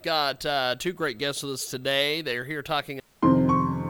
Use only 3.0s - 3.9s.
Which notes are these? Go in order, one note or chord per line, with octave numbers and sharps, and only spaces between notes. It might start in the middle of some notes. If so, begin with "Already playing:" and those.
F2 C3 D#3 C6
C#6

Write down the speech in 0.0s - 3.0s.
got uh, two great guests with us today. They're here talking